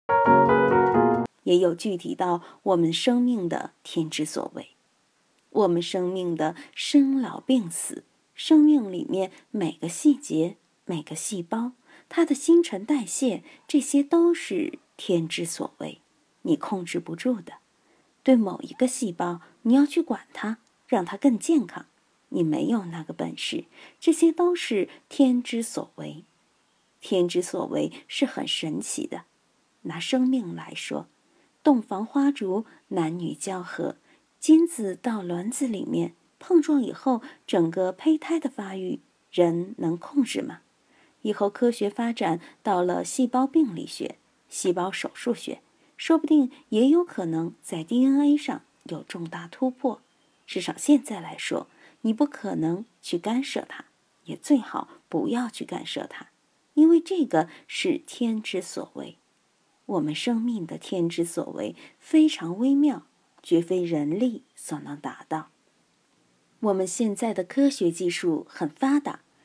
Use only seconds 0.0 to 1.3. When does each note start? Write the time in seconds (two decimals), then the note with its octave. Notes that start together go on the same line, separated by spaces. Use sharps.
0.09 A#4 C#5
0.25 C#3 F#3 A#3 A#4 C#5
0.49 G#4 B4
0.71 F#4 A#4
0.94 B2 A#3 F4 G#4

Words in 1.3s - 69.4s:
也有具体到我们生命的天之所为。我们生命的生老病死，生命里面每个细节、每个细胞，它的新陈代谢，这些都是天之所为，你控制不住的。对某一个细胞，你要去管它，让它更健康，你没有那个本事。这些都是天之所为，天之所为是很神奇的。拿生命来说，洞房花烛，男女交合。精子到卵子里面碰撞以后，整个胚胎的发育，人能控制吗？以后科学发展到了细胞病理学、细胞手术学，说不定也有可能在 DNA 上有重大突破。至少现在来说，你不可能去干涉它，也最好不要去干涉它，因为这个是天之所为。我们生命的天之所为非常微妙，绝非人力所能达到。我们现在的科学技术很发达，